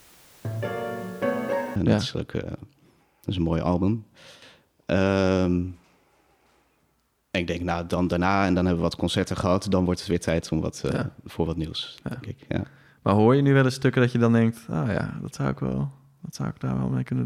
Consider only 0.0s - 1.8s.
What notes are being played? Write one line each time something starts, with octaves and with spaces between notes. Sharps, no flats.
A2
F#3 A#3 A4 D5
C2 A3 B3 C#5
C5 C#5 F#5 G#5 A#5